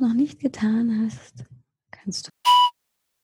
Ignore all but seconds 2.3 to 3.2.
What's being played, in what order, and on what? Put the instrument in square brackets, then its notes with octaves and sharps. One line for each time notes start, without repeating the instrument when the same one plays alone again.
[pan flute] B5